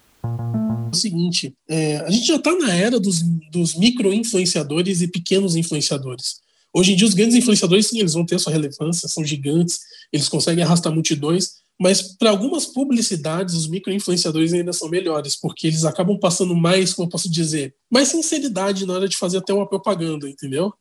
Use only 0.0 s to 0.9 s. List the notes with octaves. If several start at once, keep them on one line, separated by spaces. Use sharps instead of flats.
A#2
A#2
A3
A#2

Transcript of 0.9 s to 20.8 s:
o seguinte: é, a gente já está na era dos, dos micro-influenciadores e pequenos influenciadores. Hoje em dia, os grandes influenciadores, sim, eles vão ter sua relevância, são gigantes, eles conseguem arrastar multidões, mas para algumas publicidades, os micro-influenciadores ainda são melhores, porque eles acabam passando mais, como eu posso dizer, mais sinceridade na hora de fazer até uma propaganda, entendeu?